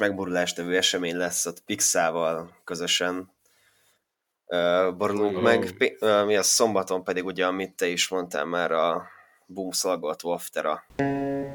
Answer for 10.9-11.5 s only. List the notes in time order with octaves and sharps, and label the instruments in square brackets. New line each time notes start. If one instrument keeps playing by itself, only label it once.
[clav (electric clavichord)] C#3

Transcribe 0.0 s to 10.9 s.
megborulás nevű esemény lesz, ott Pixával közösen uh, borulunk oh. meg. Uh, mi a szombaton pedig ugye, amit te is mondtál már, a boomszalgató after a